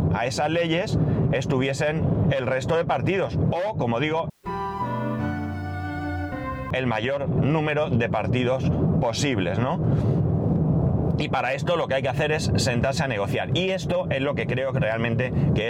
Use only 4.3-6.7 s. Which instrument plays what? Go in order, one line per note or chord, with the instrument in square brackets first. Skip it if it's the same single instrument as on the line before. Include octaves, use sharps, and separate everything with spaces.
[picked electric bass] D#1 F3 G3 [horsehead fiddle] G4 [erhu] B5
[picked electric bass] B2 [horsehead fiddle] A3 D4
[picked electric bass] F#2 D3 F3 [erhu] F#5
[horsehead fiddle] D4 [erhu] F#5
[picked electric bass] F2
[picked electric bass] D#1 C2 C4 [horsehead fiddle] C5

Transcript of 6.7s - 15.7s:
el mayor número de partidos posibles, ¿no? Y para esto lo que hay que hacer es sentarse a negociar. Y esto es lo que creo que realmente que